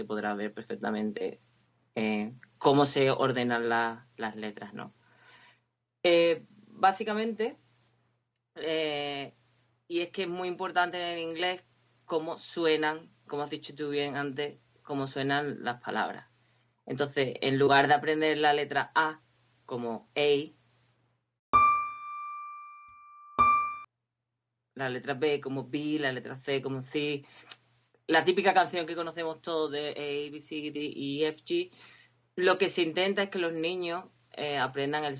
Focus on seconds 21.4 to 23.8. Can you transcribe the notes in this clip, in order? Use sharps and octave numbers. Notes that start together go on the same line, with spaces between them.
D6
D6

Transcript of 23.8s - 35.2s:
la letra B como B, la letra C como C, la típica canción que conocemos todos de A, B, C, D y F, G, lo que se intenta es que los niños eh, aprendan el